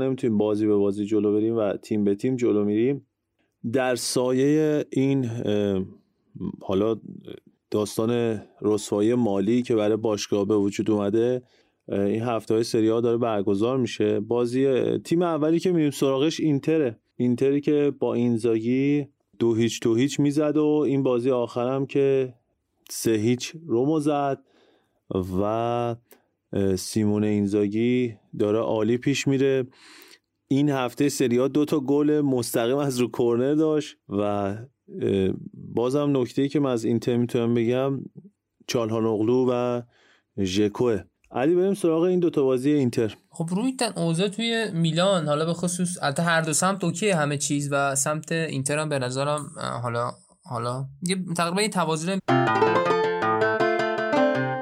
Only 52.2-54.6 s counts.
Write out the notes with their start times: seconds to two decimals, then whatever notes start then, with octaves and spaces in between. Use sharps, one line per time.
52.28 C3 F4
52.47 A2
52.55 G4
52.61 A4
52.66 F3
52.75 C5
52.85 F3 A4
53.04 F3
53.22 A2
53.41 A3
53.60 A3 F4
53.79 A3
53.98 A3
54.12 D4
54.16 A3 C4
54.35 C3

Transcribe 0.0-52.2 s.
نمی‌تونیم بازی به بازی جلو بریم و تیم به تیم جلو میریم. در سایه این حالا داستان رسوایی مالی که برای باشگاه به وجود اومده این هفته های سری ها داره برگزار میشه. بازی تیم اولی که میریم سراغش اینتره. اینتری که با اینزاگی دو هیچ تو هیچ می‌زد و این بازی آخرم که سه هیچ رومو زد و سیمون اینزاگی داره عالی پیش میره. این هفته سری دو تا گل مستقیم از رو کورنر داشت و بازم نکته که من از اینتر می‌تونم بگم چالهانوغلو و ژکو. علی بریم سراغ این دوتا بازی اینتر. خب روی تن اوضاع توی میلان حالا به خصوص البته هر دو سمت OK همه چیز و سمت اینتر هم به نظرم حالا حالا یه تقریبا این توازن